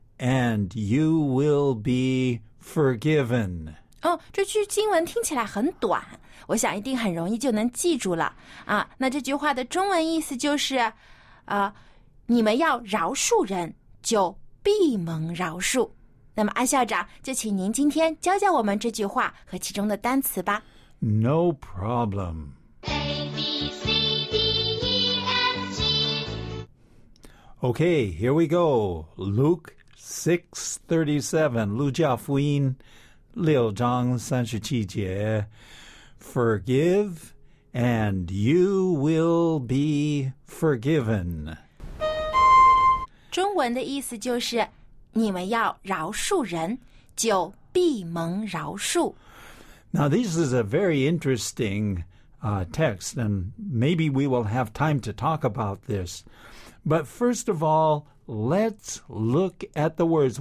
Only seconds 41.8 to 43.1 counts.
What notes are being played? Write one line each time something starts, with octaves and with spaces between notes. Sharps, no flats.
D#5
C6